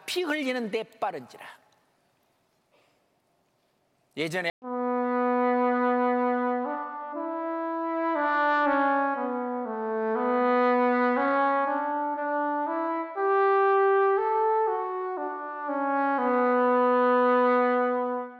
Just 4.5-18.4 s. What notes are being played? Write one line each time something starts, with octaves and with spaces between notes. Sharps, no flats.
B3
D4
E4
D4
C#4
B3
A3
B3
C#4
D4
D4
E4
G4
A4
F#4
D4
C#4
B3